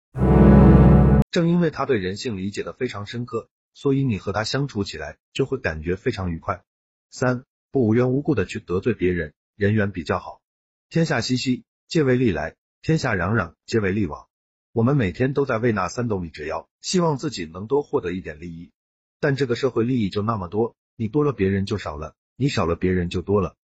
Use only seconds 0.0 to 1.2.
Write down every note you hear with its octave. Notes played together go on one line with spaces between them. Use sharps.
C2 F#2 D3 E3 F#3 G#3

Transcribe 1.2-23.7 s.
正因为他对人性理解的非常深刻，所以你和他相处起来就会感觉非常愉快。三，不无缘无故的去得罪别人，人缘比较好，天下熙熙。皆为利来，天下攘攘，皆为利往。我们每天都在为那三斗米折腰，希望自己能多获得一点利益。但这个社会利益就那么多，你多了别人就少了，你少了别人就多了。